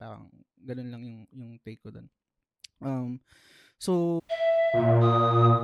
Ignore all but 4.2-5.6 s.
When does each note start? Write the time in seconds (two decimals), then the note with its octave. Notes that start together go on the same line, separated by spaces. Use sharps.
4.30 E5
4.74 A#2
5.02 D#6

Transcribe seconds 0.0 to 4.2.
Parang ganun lang yung, yung take ko dun. Um, so,